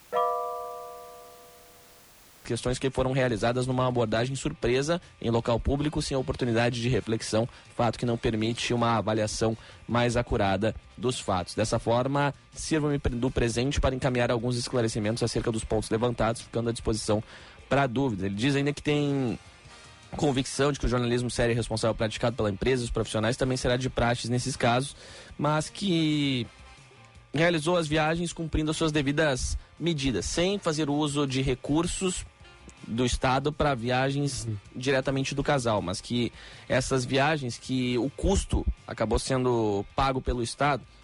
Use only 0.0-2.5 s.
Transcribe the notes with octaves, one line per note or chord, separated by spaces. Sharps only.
B4 D#5 F5 B5 D6